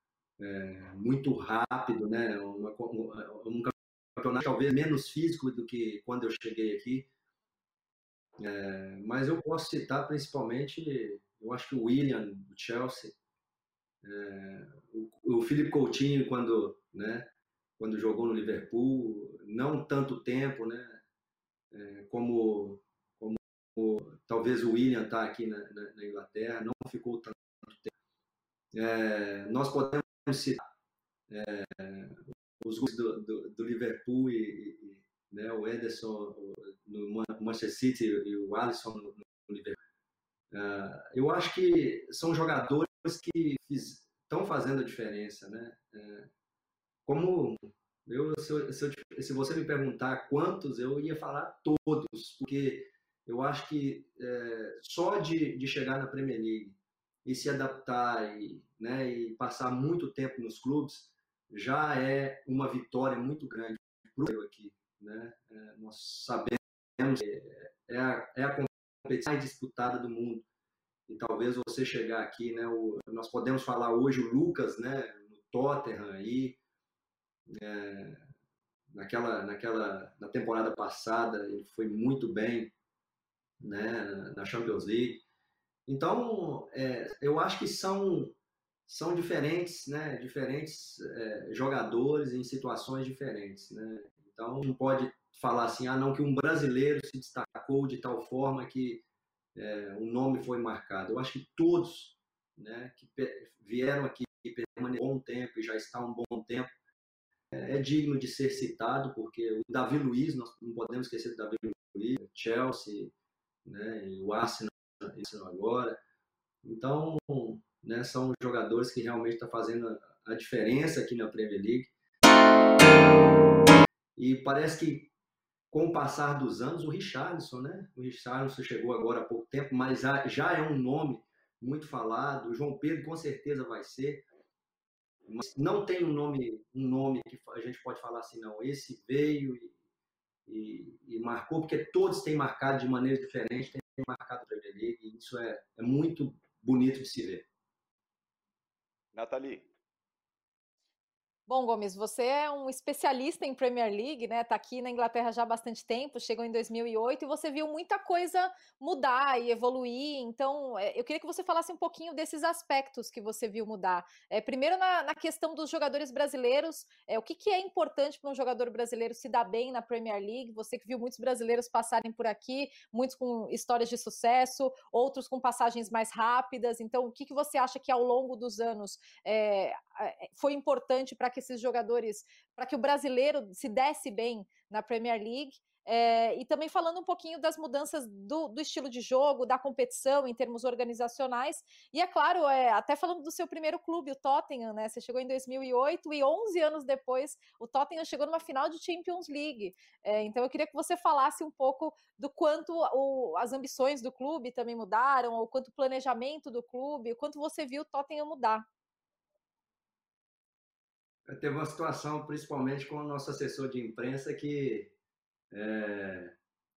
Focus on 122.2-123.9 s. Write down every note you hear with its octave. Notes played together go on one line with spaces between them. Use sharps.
A3 C4 D#4 F4 F#4
F#2 D#3 G4 A4 D#5 F5
E2 G2 G#3 C#4 D#4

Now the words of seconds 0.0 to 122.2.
é, muito rápido, né? Uma, um campeonato talvez menos físico do que quando eu cheguei aqui. É, mas eu posso citar principalmente, eu acho que o William do Chelsea, é, o, o Felipe Coutinho quando, né? Quando jogou no Liverpool, não tanto tempo, né? É, como o, talvez o William está aqui na, na, na, Inglaterra, não ficou tanto tempo. É, nós podemos citar é, os gols do, do, do, Liverpool e, e né, o Ederson no Manchester City e o Alisson no, no Liverpool. É, eu acho que são jogadores que estão fazendo a diferença, né? É, como Eu, se, eu, se, eu, se, você me perguntar quantos, eu ia falar todos, porque eu acho que é, só de, de chegar na Premier League e se adaptar e, né, e passar muito tempo nos clubes já é uma vitória muito grande para o aqui. Né? É, nós sabemos que é a, é a competição mais disputada do mundo. E talvez você chegar aqui, né, o, nós podemos falar hoje o Lucas, né, no Tottenham aí, é, naquela, naquela, na temporada passada ele foi muito bem, né, na Champions League. Então, é, eu acho que são são diferentes, né, diferentes é, jogadores em situações diferentes, né. Então, não pode falar assim, ah, não que um brasileiro se destacou de tal forma que é, o nome foi marcado. Eu acho que todos, né, que vieram aqui permaneceram um bom tempo e já está um bom tempo, é, é digno de ser citado, porque o Davi Luiz, nós não podemos esquecer do Davi Luiz, Chelsea, né, o Arsenal agora. Então, né, são jogadores que realmente estão tá fazendo a diferença aqui na Premier League.